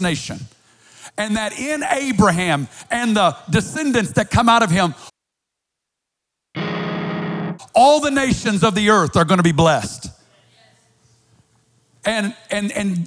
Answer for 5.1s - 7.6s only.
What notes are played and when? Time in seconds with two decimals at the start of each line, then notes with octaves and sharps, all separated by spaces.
6.56 D#3 F3 G#3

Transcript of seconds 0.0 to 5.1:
nation. And that in Abraham and the descendants that come out of him,